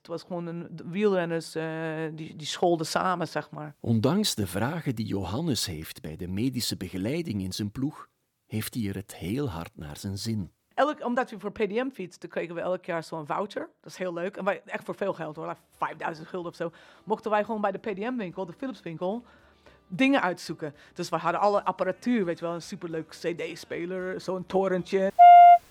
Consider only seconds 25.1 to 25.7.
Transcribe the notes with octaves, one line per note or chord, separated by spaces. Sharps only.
F5